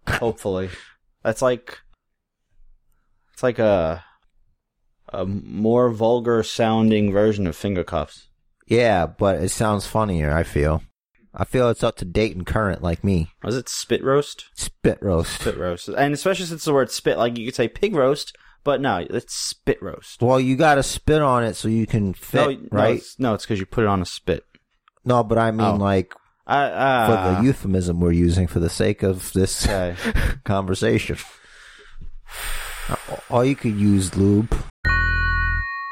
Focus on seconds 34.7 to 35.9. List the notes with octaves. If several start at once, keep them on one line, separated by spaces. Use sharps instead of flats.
E1 C#6 F#6 A#6